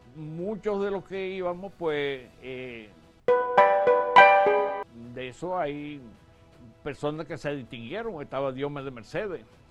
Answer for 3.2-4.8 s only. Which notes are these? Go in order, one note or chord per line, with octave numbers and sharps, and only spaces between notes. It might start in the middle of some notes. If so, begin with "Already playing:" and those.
B4
D5 G5 B5
B4
D5 G5 B5
G#4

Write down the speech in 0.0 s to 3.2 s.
muchos de los que íbamos, pues eh,